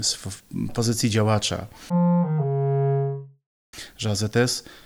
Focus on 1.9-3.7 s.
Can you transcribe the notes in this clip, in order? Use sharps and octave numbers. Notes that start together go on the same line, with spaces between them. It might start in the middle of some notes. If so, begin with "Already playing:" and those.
Already playing: F3
D#3
C#3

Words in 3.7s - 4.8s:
że AZS